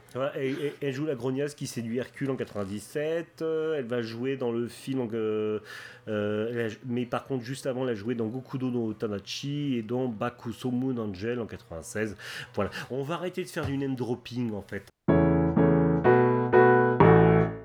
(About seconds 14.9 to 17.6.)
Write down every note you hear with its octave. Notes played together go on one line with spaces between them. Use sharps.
E2 C#3 A3 E4 C#5
E2 C#3 A3 E4 C#5
B2 A3 F#4 B4
B2 A3 F#4 B4
A1 A2 E3 A3 F#4